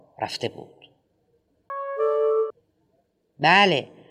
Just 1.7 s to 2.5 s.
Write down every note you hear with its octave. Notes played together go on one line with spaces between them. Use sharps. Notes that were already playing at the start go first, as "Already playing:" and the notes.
Already playing: C#5
A4 D5